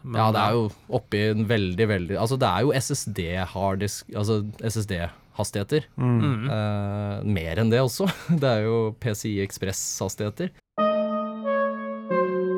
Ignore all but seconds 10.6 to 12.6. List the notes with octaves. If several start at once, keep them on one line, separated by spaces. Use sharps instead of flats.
A3 D#5
C#5
F#3 C5